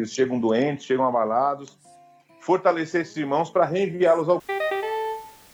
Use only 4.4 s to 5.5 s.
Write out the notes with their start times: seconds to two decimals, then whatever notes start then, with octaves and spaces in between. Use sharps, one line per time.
4.49 G4
4.60 D#5
4.71 G4
4.83 A4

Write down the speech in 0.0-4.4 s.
eles chegam doentes, chegam abalados, fortalecer esses irmãos para reenviá-los ao